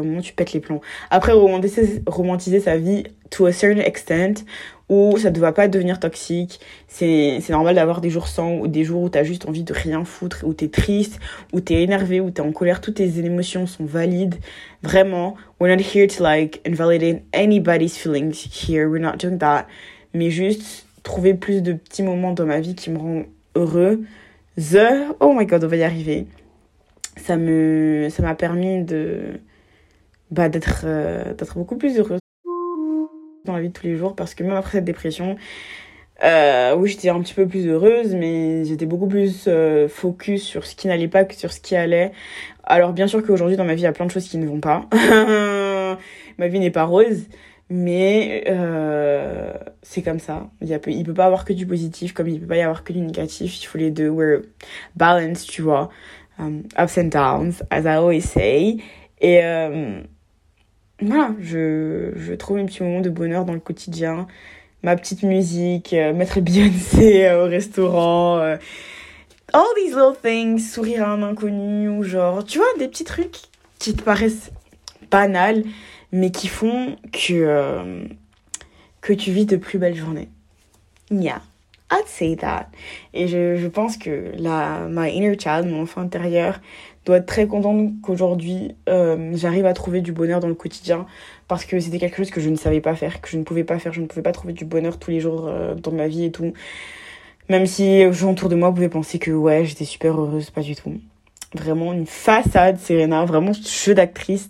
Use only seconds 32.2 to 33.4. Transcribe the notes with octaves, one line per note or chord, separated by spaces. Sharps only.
F4
D#4